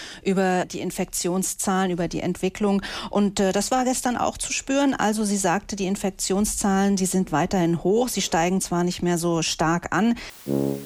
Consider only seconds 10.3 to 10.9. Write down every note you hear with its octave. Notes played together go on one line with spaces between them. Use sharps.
C#2